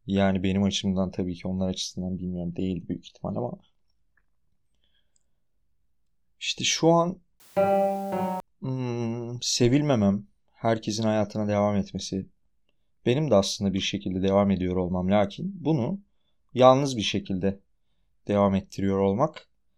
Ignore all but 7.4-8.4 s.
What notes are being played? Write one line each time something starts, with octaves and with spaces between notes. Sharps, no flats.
G3
F#3